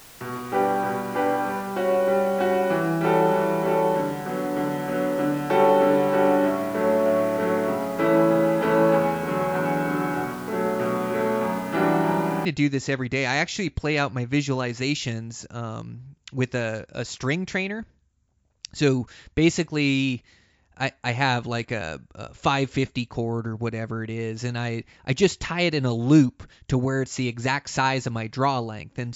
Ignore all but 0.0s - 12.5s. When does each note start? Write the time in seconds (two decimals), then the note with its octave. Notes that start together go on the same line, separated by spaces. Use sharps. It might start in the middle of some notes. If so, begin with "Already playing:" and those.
0.21 B2
0.52 G3 D4 G4 B4
0.83 B2
1.14 G3 D4 G4 B4
1.45 G3
1.76 C#4 F#4
2.07 G3
2.38 C#4 F#4
2.70 E3
3.01 G3 C#4 F#4 A4
3.32 E3
3.63 G3 C#4 F#4 A4
3.94 D3
4.26 F#3 B3
4.57 D3
4.88 F#3 B3
5.19 D3
5.50 G3 C#4 F#4 A4
5.81 D3
6.12 G3 C#4 F#4 A4
6.44 A2
6.75 F#3 A3 C#4
7.06 A2
7.36 F#3 A3 C#4
7.68 C#3
7.99 E3 A3 C#4 E4
8.30 C#3
8.61 E3 A3 C#4 E4
8.92 E2
9.23 D3 F#3
9.55 E2
9.86 D3 F#3
10.16 B2
10.48 F#3 A3
10.80 B2
11.10 F#3 A3
11.41 F#2
11.73 E3 G3 D4 F#4
12.04 F#2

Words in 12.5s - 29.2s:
to do this every day. I actually play out my visualizations um, with a, a string trainer. So basically, I, I have like a, a 550 cord or whatever it is, and I, I just tie it in a loop to where it's the exact size of my draw length. And